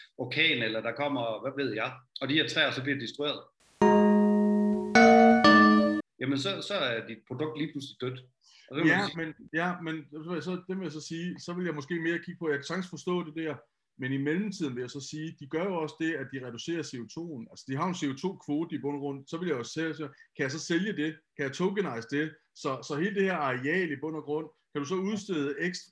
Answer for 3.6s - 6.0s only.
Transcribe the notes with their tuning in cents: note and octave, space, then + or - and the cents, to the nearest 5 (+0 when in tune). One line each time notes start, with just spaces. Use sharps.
G#3 +0 F#4 -25 A#5 +0
A#3 -35 D#5 +5 F#5 +0
G#3 +45 D#4 +0 D5 +0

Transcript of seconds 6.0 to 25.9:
jamen så, så er dit produkt lige pludselig dødt. Og ja, sige, men, ja, men så, det vil jeg så sige, så vil jeg måske mere kigge på, jeg kan sagtens forstå det der, men i mellemtiden vil jeg så sige, de gør jo også det, at de reducerer CO2'en. Altså de har en CO2-kvote i bund og grund, så vil jeg jo sige, kan jeg så sælge det? Kan jeg tokenize det? Så, så hele det her areal i bund og grund, kan du så udstede x,